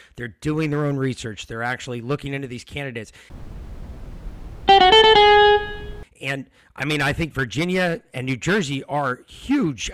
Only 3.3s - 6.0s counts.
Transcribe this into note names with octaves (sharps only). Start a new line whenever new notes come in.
G4
F#4
A4
A4
G#4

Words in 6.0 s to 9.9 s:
And I mean, I think Virginia and New Jersey are huge.